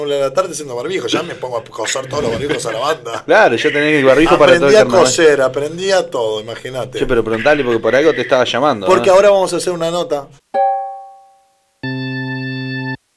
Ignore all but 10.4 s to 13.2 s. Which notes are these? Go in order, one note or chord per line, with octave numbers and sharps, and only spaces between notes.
C#5 G5
C3 A5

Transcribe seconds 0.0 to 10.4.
a 1 de la tarde haciendo barbijo, ya me pongo a coser todos los barbijos a la banda. claro, yo tenés el barbijo para todo Aprendí a carnaval. coser, aprendí a todo, imagínate. Che, pero preguntale porque por algo te estaba llamando. Porque ¿eh? ahora vamos a hacer una nota.